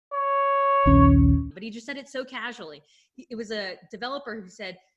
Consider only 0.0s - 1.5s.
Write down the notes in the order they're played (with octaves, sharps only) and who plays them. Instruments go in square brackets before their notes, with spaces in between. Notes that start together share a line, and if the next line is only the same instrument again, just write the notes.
[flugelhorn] C#5
[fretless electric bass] A#1 D#2 C#4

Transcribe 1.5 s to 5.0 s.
But he just said it so casually. It was a developer who said,